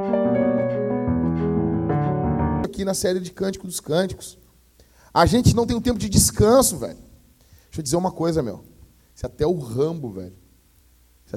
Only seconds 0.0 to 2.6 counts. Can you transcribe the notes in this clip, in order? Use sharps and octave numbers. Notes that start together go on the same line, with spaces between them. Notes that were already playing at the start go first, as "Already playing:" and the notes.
Already playing: G3
A#3
D5
B2
C#5
B2
B2 C#5
G#3
B3
E2
E3
G#3
A2
A2
D3
F#3
D#2
D#2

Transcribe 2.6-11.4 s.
aqui na série de Cântico dos Cânticos. A gente não tem um tempo de descanso, velho. Deixa eu dizer uma coisa, meu. Se até o Rambo, velho. Se